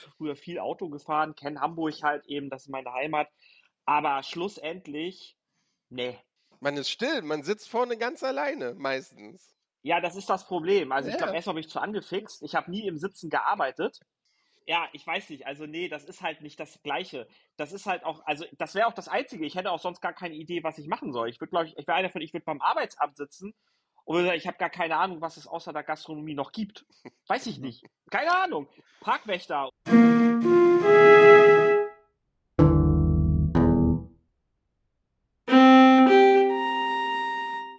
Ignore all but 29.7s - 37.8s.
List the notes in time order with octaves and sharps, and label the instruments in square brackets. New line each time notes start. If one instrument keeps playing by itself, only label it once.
[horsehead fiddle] A#3
F4
G#4 E5
[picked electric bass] G1 D#2 D3 E3
D#1 E2
[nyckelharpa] C4
G4
A#5